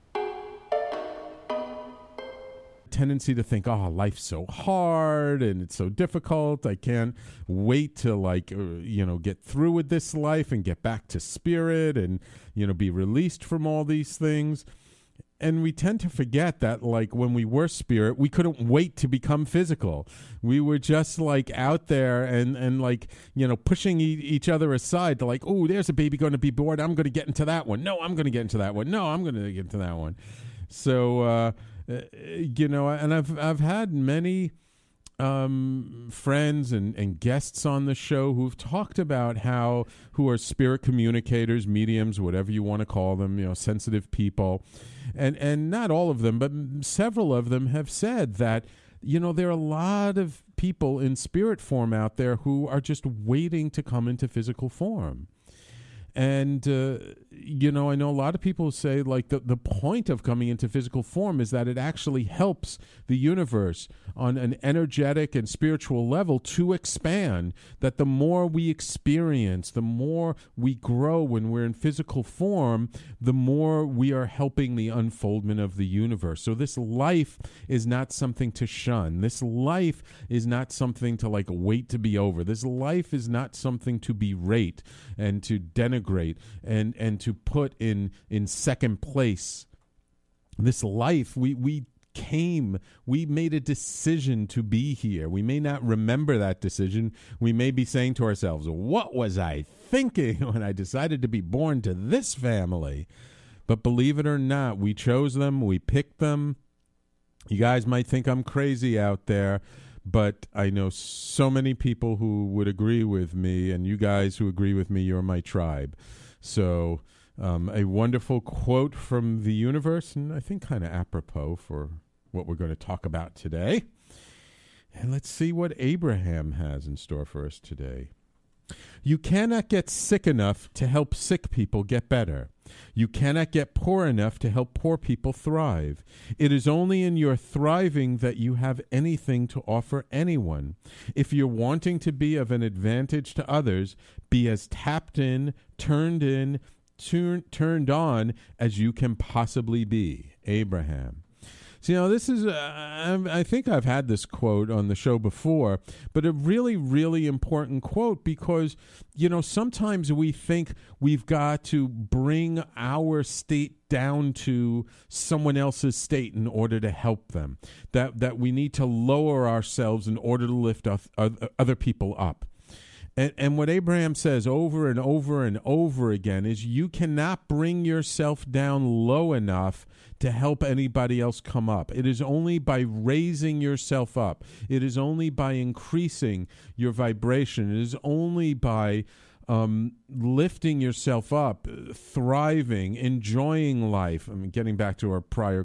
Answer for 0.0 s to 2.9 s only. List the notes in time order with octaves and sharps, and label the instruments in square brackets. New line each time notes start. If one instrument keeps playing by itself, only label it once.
[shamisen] F#4 G#4 G5
A4 D5 F5
D#3 F#4
B3 D#5 B5
C5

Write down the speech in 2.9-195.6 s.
tendency to think, oh, life's so hard and it's so difficult. I can't wait to like uh, you know get through with this life and get back to spirit and you know be released from all these things. And we tend to forget that, like when we were spirit, we couldn't wait to become physical. We were just like out there and and like you know pushing e- each other aside to like, oh, there's a baby going to be born. I'm going to get into that one. No, I'm going to get into that one. No, I'm going to get into that one. So. uh uh, you know, and I've I've had many um, friends and, and guests on the show who've talked about how who are spirit communicators, mediums, whatever you want to call them, you know, sensitive people, and and not all of them, but several of them have said that you know there are a lot of people in spirit form out there who are just waiting to come into physical form. And, uh, you know, I know a lot of people say, like, the, the point of coming into physical form is that it actually helps the universe on an energetic and spiritual level to expand. That the more we experience, the more we grow when we're in physical form, the more we are helping the unfoldment of the universe. So, this life is not something to shun. This life is not something to, like, wait to be over. This life is not something to berate and to denigrate and and to put in in second place. This life we we came we made a decision to be here. We may not remember that decision. We may be saying to ourselves what was i thinking when i decided to be born to this family? But believe it or not we chose them we picked them. You guys might think i'm crazy out there but I know so many people who would agree with me, and you guys who agree with me, you're my tribe. So, um, a wonderful quote from the universe, and I think kind of apropos for what we're going to talk about today. And let's see what Abraham has in store for us today. You cannot get sick enough to help sick people get better. You cannot get poor enough to help poor people thrive. It is only in your thriving that you have anything to offer anyone. If you're wanting to be of an advantage to others, be as tapped in, turned in, turn, turned on as you can possibly be. Abraham. So, you know, this is, uh, I think I've had this quote on the show before, but a really, really important quote because, you know, sometimes we think we've got to bring our state down to someone else's state in order to help them, that, that we need to lower ourselves in order to lift other people up. And, and what Abraham says over and over and over again is you cannot bring yourself down low enough to help anybody else come up. It is only by raising yourself up, it is only by increasing your vibration, it is only by um, lifting yourself up, thriving, enjoying life. I mean, getting back to our prior